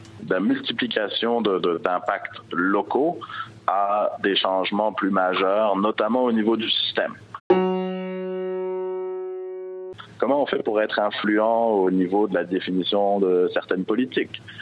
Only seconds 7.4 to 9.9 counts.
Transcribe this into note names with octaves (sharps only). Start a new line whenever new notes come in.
F#3